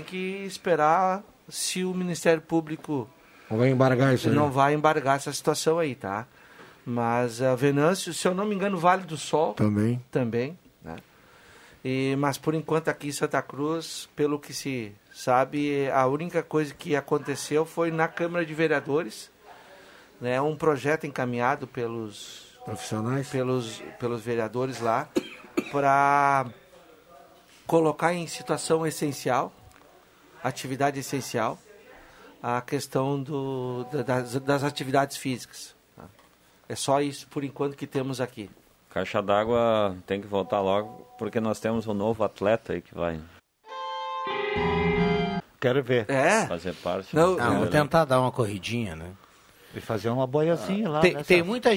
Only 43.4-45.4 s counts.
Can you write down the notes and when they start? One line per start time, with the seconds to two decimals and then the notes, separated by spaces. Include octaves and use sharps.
43.65 A4 C5
44.27 G4 G#4
44.56 E2 F3 A#5 B5
44.93 E3 G3 F5 G5